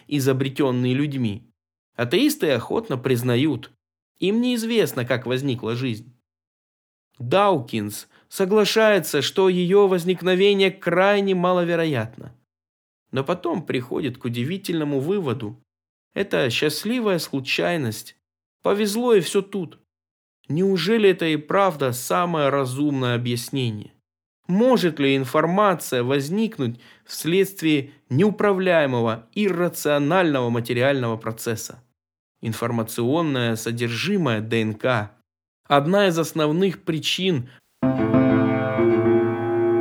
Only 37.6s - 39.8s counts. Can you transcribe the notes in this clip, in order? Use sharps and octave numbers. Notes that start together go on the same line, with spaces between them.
C3
A2
C3
A2
A#2
A2
A#2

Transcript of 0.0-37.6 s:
изобретенные людьми. Атеисты охотно признают, им неизвестно, как возникла жизнь. Даукинс соглашается, что ее возникновение крайне маловероятно но потом приходит к удивительному выводу. Это счастливая случайность. Повезло и все тут. Неужели это и правда самое разумное объяснение? Может ли информация возникнуть вследствие неуправляемого иррационального материального процесса? Информационное содержимое ДНК– одна из основных причин,